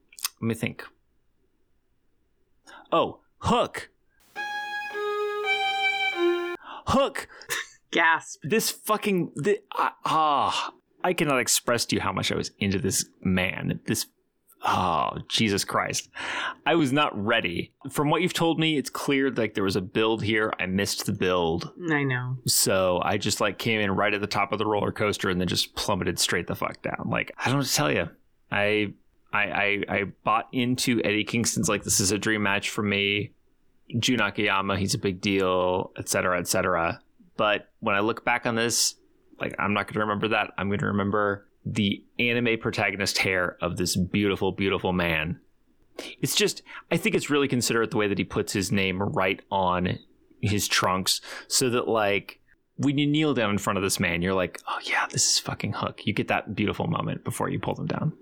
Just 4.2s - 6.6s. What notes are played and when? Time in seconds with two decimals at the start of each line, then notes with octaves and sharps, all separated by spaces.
4.37 G#5
4.93 G#4
5.46 G5
6.15 F4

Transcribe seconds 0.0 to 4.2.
Let me think. Oh, Hook.